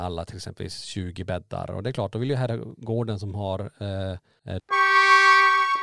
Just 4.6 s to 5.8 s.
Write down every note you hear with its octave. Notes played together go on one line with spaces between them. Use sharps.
G4 C#6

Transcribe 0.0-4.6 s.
alla till exempel 20 bäddar. Och det är klart, då vill ju herrgården som har eh,